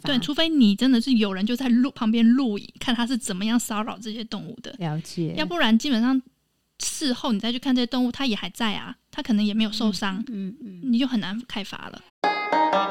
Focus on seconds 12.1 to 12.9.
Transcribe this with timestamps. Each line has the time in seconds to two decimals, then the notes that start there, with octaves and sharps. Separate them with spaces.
12.24 G#4
12.52 D#4
12.73 G3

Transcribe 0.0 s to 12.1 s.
对，除非你真的是有人就在录旁边录影，看他是怎么样骚扰这些动物的。了解。要不然基本上。事后你再去看这些动物，它也还在啊，它可能也没有受伤，嗯嗯，你就很难开罚了。